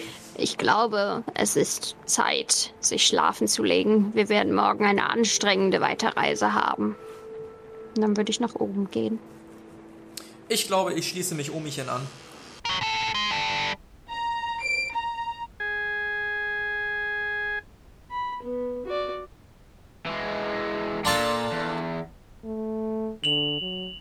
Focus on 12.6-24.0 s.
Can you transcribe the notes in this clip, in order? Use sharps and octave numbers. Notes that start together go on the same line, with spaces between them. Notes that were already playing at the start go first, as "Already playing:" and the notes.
A#4 C#5
B2 A4
G#3
G3 A4
A#5
D7
A#5
G#4 G#5
B5
B3
F#4 D5
E3 G#3
A#2 D4 F4 A4
E2
A3
D3 F7 F#7
F#3